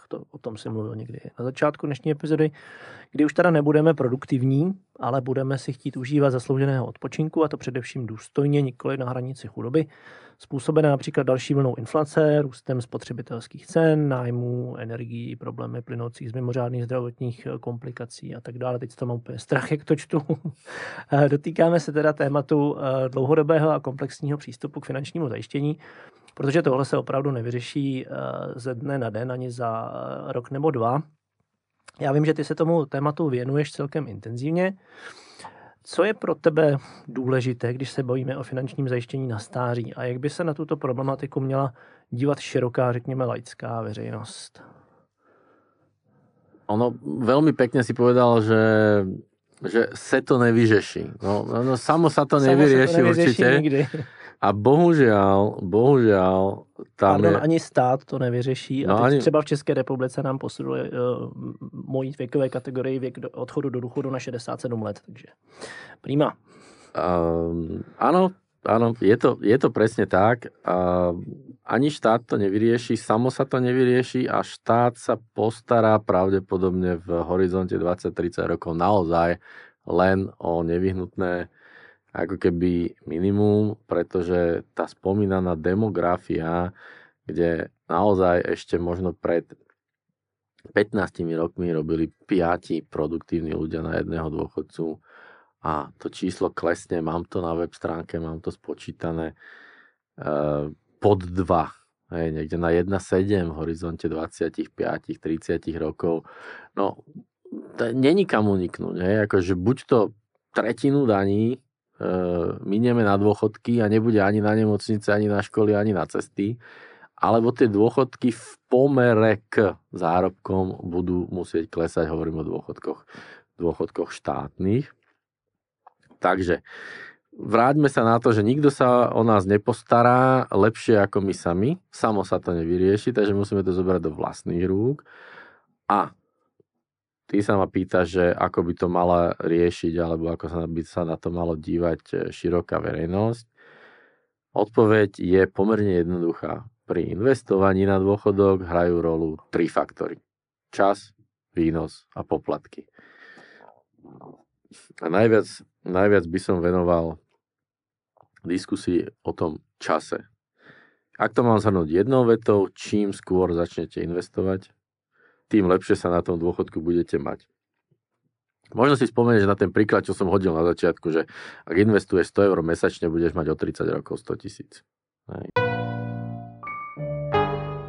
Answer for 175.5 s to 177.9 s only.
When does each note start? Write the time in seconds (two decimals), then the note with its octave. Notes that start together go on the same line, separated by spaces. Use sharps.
175.56 A#1 A#2 B4 F#5
176.63 D6 C#7
176.97 D2 D5
177.32 G1 G2 G#4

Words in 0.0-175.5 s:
to, o tom jsem mluvil někdy na začátku dnešní epizody, kdy už teda nebudeme produktivní, ale budeme si chtít užívat zaslouženého odpočinku a to především důstojně, nikoli na hranici chudoby způsobené například další vlnou inflace, růstem spotřebitelských cen, nájmů, energií, problémy plynoucích z mimořádných zdravotních eh, komplikací a tak dále. Teď to mám úplně strach, jak to čtu. Eh, dotýkáme se teda tématu eh, dlouhodobého a komplexního přístupu k finančnímu zajištění, protože tohle se opravdu nevyřeší ze dne na den ani za rok nebo dva. Já vím, že ty se tomu tématu věnuješ celkem intenzivně. Co je pro tebe důležité, když se bavíme o finančním zajištění na stáří a jak by se na tuto problematiku měla dívat široká, řekněme, laická veřejnost? Ono veľmi pekne si povedal, že že se to nevyřeší. No, no, no samo sa to nevyrieši určite. Nikdy. A bohužiaľ, bohužiaľ, tam Pardon, je... ani stát to nevyřeší. No, a teď ani... třeba v České republice nám posunuli uh, mojí věkové kategorii věk do, odchodu do důchodu na 67 let, takže prima. Uh, áno, áno, je to, je to presne tak. Uh, ani štát to nevyrieši, samo sa to nevyrieši a štát sa postará pravdepodobne v horizonte 20-30 rokov naozaj len o nevyhnutné ako keby minimum, pretože tá spomínaná demografia, kde naozaj ešte možno pred 15 rokmi robili 5 produktívni ľudia na jedného dôchodcu a to číslo klesne, mám to na web stránke, mám to spočítané eh, pod 2, hej, niekde na 1,7 v horizonte 25, 30 rokov. No, není kam uniknúť, hej, akože buď to tretinu daní E, minieme na dôchodky a nebude ani na nemocnice, ani na školy, ani na cesty, alebo tie dôchodky v pomere k zárobkom budú musieť klesať, hovorím o dôchodkoch, dôchodkoch štátnych. Takže vráťme sa na to, že nikto sa o nás nepostará lepšie ako my sami. Samo sa to nevyrieši, takže musíme to zobrať do vlastných rúk. A Ty sa ma pýta, že ako by to mala riešiť, alebo ako sa by sa na to malo dívať e, široká verejnosť. Odpoveď je pomerne jednoduchá. Pri investovaní na dôchodok hrajú rolu tri faktory. Čas, výnos a poplatky. A najviac, najviac by som venoval diskusii o tom čase. Ak to mám zhrnúť jednou vetou, čím skôr začnete investovať, tým lepšie sa na tom dôchodku budete mať. Možno si spomenieš na ten príklad, čo som hodil na začiatku, že ak investuješ 100 eur mesačne, budeš mať o 30 rokov 100 tisíc.